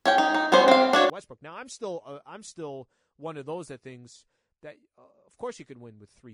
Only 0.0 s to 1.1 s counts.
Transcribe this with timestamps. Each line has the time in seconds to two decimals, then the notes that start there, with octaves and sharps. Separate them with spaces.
0.05 C#4 C#5 G5
0.18 D#4
0.34 D#4
0.52 G3 B3 C#4 C5
0.68 C4 F5
0.93 D4 F#4 C#5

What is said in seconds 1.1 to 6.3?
Westbrook. Now I'm still uh, I'm still one of those that thinks that uh, of course you can win with three